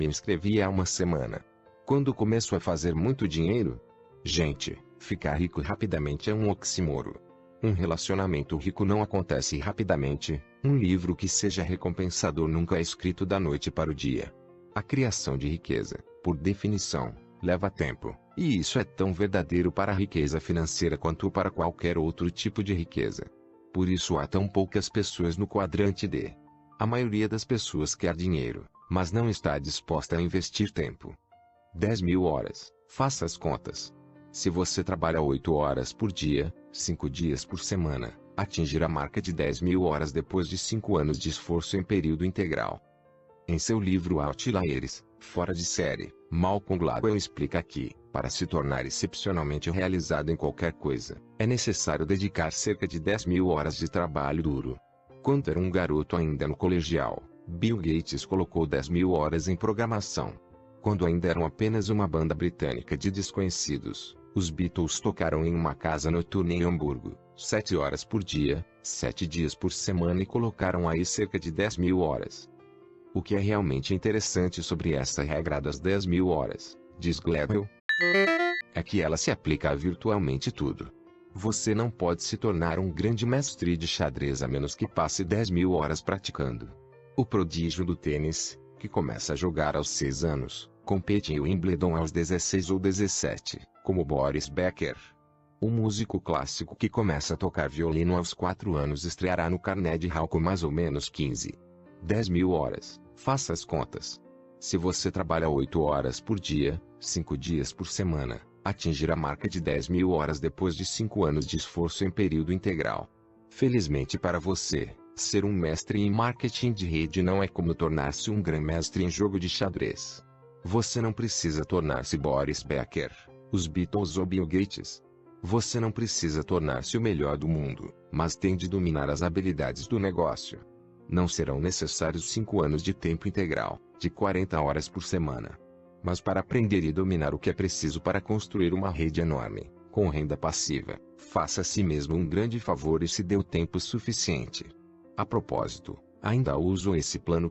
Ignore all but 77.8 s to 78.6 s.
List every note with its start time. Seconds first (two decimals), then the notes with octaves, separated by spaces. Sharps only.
77.89 A6
78.01 F3 B6
78.13 G3
78.27 E4
78.39 F4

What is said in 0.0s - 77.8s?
inscrevi há uma semana. Quando começo a fazer muito dinheiro? Gente, ficar rico rapidamente é um oxímoro. Um relacionamento rico não acontece rapidamente, um livro que seja recompensador nunca é escrito da noite para o dia. A criação de riqueza, por definição, leva tempo. E isso é tão verdadeiro para a riqueza financeira quanto para qualquer outro tipo de riqueza. Por isso há tão poucas pessoas no quadrante D. A maioria das pessoas quer dinheiro, mas não está disposta a investir tempo. 10 mil horas, faça as contas. Se você trabalha 8 horas por dia, 5 dias por semana, atingirá a marca de 10 mil horas depois de 5 anos de esforço em período integral. Em seu livro Outliers, Fora de série, Malcolm Gladwell explica que, para se tornar excepcionalmente realizado em qualquer coisa, é necessário dedicar cerca de 10 mil horas de trabalho duro. Quando era um garoto ainda no colegial, Bill Gates colocou 10 mil horas em programação. Quando ainda eram apenas uma banda britânica de desconhecidos, os Beatles tocaram em uma casa noturna em Hamburgo, 7 horas por dia, 7 dias por semana e colocaram aí cerca de 10 mil horas. O que é realmente interessante sobre essa regra das 10 mil horas, diz Gladwell,